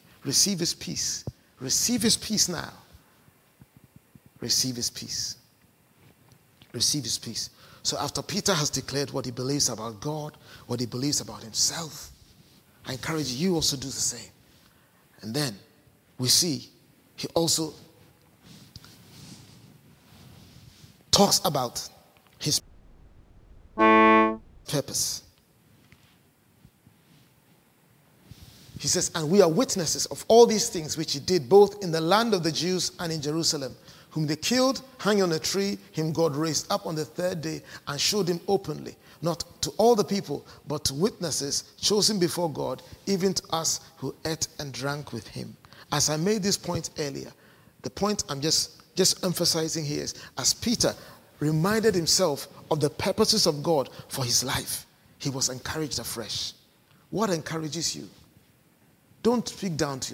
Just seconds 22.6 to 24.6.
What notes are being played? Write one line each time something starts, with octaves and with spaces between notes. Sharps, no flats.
A2 A3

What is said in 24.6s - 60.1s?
purpose. He says, And we are witnesses of all these things which he did both in the land of the Jews and in Jerusalem, whom they killed, hung on a tree, him God raised up on the third day and showed him openly, not to all the people, but to witnesses chosen before God, even to us who ate and drank with him. As I made this point earlier, the point I'm just, just emphasizing here is as Peter reminded himself of the purposes of God for his life, he was encouraged afresh. What encourages you? Don't speak down to